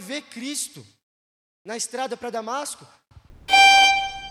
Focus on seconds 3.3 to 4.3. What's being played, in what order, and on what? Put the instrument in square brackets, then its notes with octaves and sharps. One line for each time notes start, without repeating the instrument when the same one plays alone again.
[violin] G5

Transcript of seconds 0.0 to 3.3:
vê Cristo na estrada para Damasco,